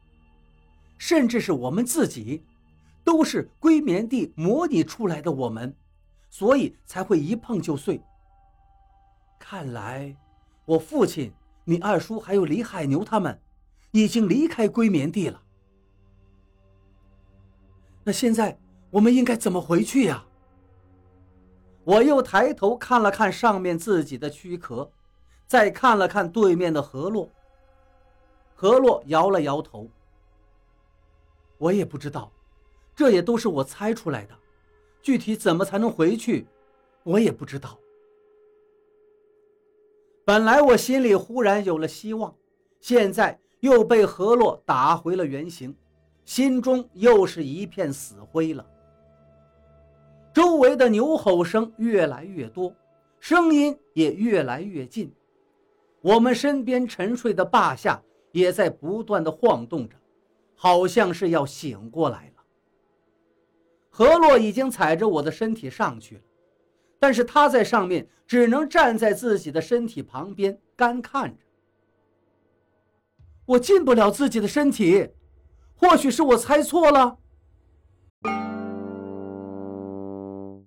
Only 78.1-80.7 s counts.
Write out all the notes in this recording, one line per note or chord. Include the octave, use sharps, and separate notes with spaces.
G2 A3 G4 A4 G5 F6